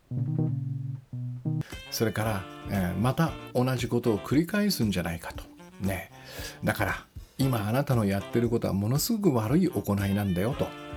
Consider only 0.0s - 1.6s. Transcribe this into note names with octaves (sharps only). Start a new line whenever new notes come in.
B2
A#2 C#3
B2 D#3
B2 D#3
A#2 C#3
B2
B2 D#3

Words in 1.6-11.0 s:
それから、えー、また同じことを繰り返すんじゃないかと。ね。だから今あなたのやってることはものすごく悪い行いなんだよと、